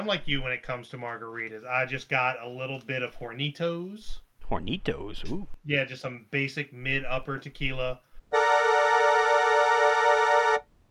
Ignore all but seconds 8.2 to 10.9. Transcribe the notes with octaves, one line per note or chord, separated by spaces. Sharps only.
A4 A#4 D5 F#5 A#5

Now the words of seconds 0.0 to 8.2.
I'm like you when it comes to margaritas. I just got a little bit of Hornitos. Hornitos. Ooh. Yeah, just some basic mid upper tequila.